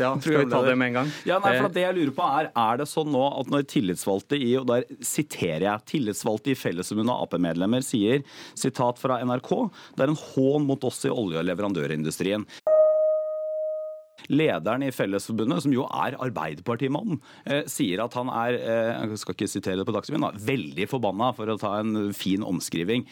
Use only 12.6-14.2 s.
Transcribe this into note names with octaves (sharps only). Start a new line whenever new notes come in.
D#5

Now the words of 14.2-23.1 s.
Lederen i Fellesforbundet, som jo er Arbeiderpartimannen, eh, sier at han er eh, jeg skal ikke sitere det på Dagsrevyen, veldig forbanna, for å ta en fin omskriving.